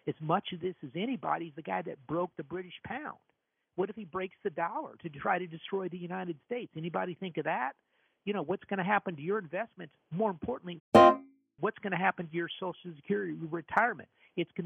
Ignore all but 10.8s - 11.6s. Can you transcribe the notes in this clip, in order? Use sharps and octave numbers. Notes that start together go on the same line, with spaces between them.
C4 F4 C5 D#5